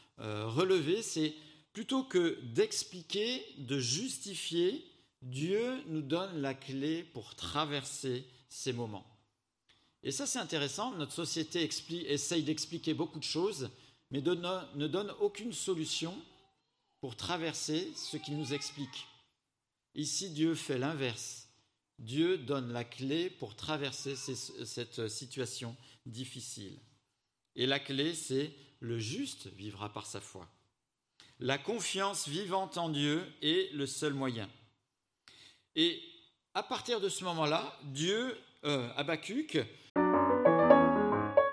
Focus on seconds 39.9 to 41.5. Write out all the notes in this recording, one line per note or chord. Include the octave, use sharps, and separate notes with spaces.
F#3 D4 D5
F#2
B3
E3 C#5
E2 D5
C#4 C#5
E2
G#3
G#2
C#5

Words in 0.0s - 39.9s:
euh, relever, c'est Plutôt que d'expliquer, de justifier, Dieu nous donne la clé pour traverser ces moments. Et ça, c'est intéressant. Notre société essaye d'expliquer beaucoup de choses, mais ne donne aucune solution pour traverser ce qu'il nous explique. Ici, Dieu fait l'inverse. Dieu donne la clé pour traverser cette situation difficile. Et la clé, c'est le juste vivra par sa foi. La confiance vivante en Dieu est le seul moyen. Et à partir de ce moment-là, Dieu, euh, euh,